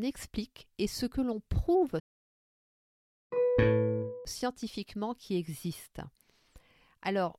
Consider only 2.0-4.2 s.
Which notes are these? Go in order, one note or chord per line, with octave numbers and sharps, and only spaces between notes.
B4
A2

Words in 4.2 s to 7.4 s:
scientifiquement qui existe. Alors,